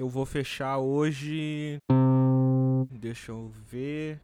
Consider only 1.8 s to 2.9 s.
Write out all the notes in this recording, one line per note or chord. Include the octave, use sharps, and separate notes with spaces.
C3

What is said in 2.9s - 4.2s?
Deixa eu ver.